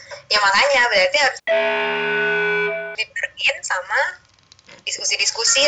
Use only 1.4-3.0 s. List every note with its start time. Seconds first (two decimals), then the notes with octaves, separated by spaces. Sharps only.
1.48 G#4 E5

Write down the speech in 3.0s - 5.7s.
diberin sama diskusi-diskusi